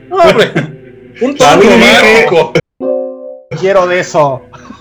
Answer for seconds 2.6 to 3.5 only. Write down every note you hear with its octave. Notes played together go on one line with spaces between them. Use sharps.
C4 F#4 C5 D5